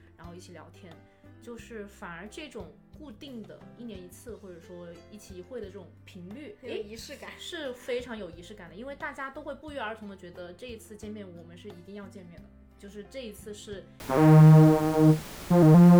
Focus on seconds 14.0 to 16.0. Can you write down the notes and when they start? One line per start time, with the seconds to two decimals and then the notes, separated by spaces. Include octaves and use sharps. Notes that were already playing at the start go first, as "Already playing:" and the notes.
14.09 C3
14.17 D#3
15.50 F3
15.62 D#3
15.74 F3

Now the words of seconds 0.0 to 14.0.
然后一起聊天。就是反而这种固定的一年一次或者说一期一会的这种频率，有，仪式感。是非常有仪式感的，因为大家都会不约而同的觉得这一次见面我们是一定要见面的，就是这一次是